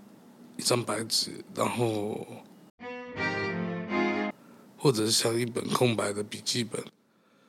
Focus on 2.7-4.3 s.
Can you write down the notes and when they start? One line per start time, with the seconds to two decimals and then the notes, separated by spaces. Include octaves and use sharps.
2.81 B3
3.15 F2 G#2 C3 D#3 G4 A#4
3.45 F3 A3
3.87 G#3 C4 D#4 F4 F#4 G#4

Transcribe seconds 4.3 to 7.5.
或者是像一本空白的笔记本。